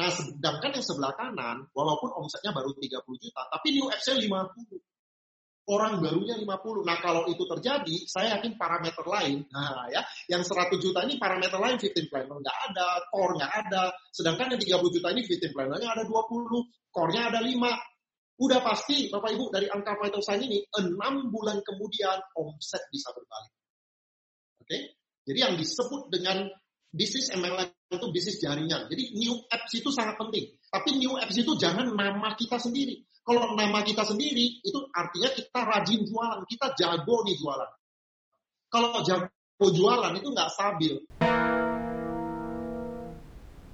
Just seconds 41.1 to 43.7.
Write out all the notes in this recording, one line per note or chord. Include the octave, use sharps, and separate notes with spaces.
E3 A#3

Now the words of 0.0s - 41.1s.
Nah, sedangkan yang sebelah kanan, walaupun omsetnya baru 30 juta, tapi new apps-nya 50. Orang barunya 50. Nah, kalau itu terjadi, saya yakin parameter lain, nah ya, yang 100 juta ini parameter lain 15 planner nggak ada, core nggak ada. Sedangkan yang 30 juta ini 15 plannernya ada 20, core-nya ada 5. Udah pasti, Bapak Ibu, dari angka vital sign ini, 6 bulan kemudian omset bisa berbalik. Oke? Okay? Jadi yang disebut dengan bisnis MLM itu bisnis jaringan. Jadi new apps itu sangat penting. Tapi new apps itu jangan nama kita sendiri. Kalau nama kita sendiri, itu artinya kita rajin jualan. Kita jago nih jualan. Kalau jago jualan itu nggak stabil.